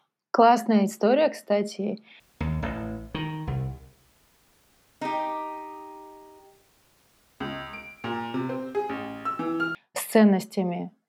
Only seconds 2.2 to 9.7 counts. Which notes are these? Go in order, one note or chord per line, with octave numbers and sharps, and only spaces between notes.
D#2
A1
D#3
C2
D#4 G4
C#2
D7
A#2
C3
C4
G#4
A1
E6
E3
F6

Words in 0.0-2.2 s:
Классная история, кстати,